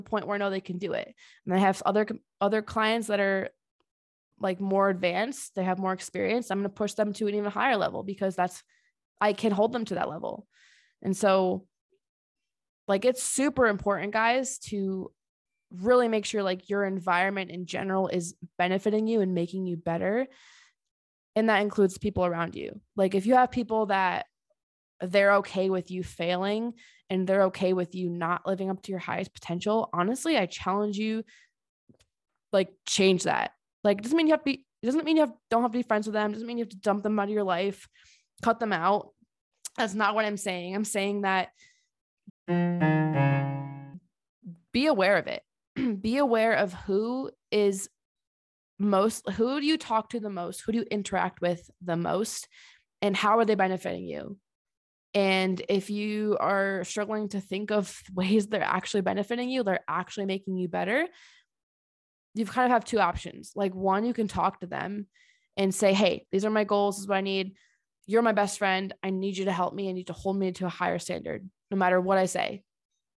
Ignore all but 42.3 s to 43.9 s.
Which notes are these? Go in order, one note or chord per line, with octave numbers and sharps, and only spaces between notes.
F3
D#3
C#3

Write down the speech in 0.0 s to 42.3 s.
point where I know they can do it. And I have other other clients that are like more advanced, they have more experience. I'm going to push them to an even higher level because that's I can hold them to that level. And so like it's super important, guys, to really make sure like your environment in general is benefiting you and making you better. And that includes people around you. Like if you have people that they're okay with you failing and they're okay with you not living up to your highest potential, honestly, I challenge you like change that. Like it doesn't mean you have to be doesn't mean you have don't have to be friends with them, doesn't mean you have to dump them out of your life, cut them out. That's not what I'm saying. I'm saying that